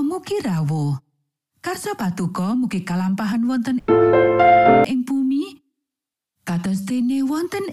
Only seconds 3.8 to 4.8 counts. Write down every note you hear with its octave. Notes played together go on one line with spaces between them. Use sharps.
A2 A3 F4 A4
C5
F5
C3 A3 D4 F5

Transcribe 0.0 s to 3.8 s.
mugi rawuh. Karsa patuko mugi kalampahan wonten